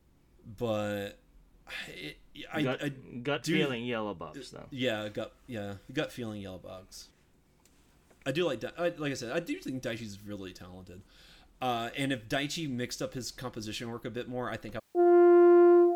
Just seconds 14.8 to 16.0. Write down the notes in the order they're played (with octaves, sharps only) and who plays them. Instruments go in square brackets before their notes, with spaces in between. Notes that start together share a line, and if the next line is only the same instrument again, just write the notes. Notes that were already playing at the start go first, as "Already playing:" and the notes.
[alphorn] F4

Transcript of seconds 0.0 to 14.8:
but it, I, gut, I gut do, feeling Yellow Bucks though. Yeah, gut yeah gut feeling Yellow Bucks. I do like like I said I do think Daichi's really talented. Uh, and if Daichi mixed up his composition work a bit more, I think I